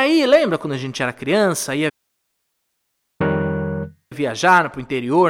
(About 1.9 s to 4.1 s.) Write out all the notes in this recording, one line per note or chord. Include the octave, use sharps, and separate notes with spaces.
F2 D#3 G3 A#4 C#5 F#6